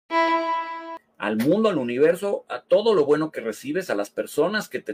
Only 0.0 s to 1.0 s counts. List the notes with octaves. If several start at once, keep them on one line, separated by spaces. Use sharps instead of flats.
E4